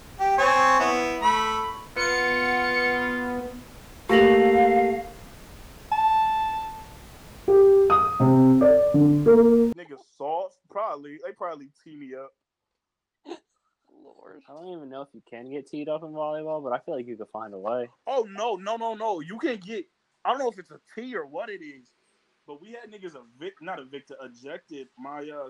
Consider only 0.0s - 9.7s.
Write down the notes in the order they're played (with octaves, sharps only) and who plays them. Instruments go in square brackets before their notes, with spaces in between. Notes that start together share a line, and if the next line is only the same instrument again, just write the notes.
[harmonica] G4
C4 C#5 G#5
B3 E4
A3 B5
[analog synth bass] B3 [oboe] F4 [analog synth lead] C#7
[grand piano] A3 A#3 F#7 [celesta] G4 A#6 F7 [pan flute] F5
[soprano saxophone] A5
[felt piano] G4
D#6
C3
D5
D3
A#3